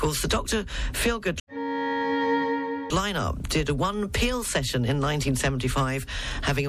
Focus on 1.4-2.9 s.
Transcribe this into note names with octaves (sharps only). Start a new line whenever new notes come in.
C#4 A#4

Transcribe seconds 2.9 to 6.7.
lineup did a one Peel session in 1975, having